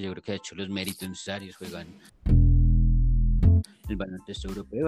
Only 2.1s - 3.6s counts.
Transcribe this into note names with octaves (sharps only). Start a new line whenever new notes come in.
E1 G#3
F2 A3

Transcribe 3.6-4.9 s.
el baloncesto europeo.